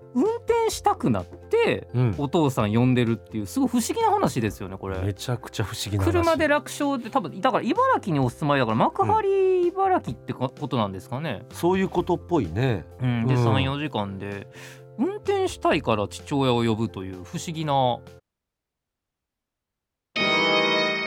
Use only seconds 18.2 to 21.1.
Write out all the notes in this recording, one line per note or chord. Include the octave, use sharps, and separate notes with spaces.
D#3 E3 G3 A3 D#5 C#7